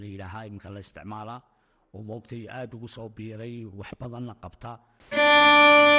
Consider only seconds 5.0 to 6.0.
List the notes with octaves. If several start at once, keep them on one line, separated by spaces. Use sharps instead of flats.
D4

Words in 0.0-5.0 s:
la yidhaahaa iminka la isticmaalaa oo moogtay aada ugu soo biiray wax badanna qabta.